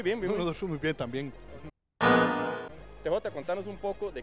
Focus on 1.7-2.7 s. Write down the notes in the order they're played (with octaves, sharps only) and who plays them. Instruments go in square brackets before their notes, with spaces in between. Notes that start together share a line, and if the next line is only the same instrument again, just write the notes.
[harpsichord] A#1 A#2 G#3 B3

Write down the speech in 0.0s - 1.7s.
bien, bien. Nosotros muy bien también.